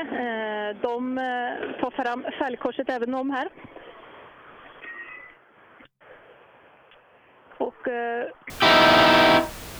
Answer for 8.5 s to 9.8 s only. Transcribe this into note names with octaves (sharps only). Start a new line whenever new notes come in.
B3 D#4 E4 G4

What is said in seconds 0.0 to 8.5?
Eh, de eh, tar fram fälgkorset även de här. Och eh,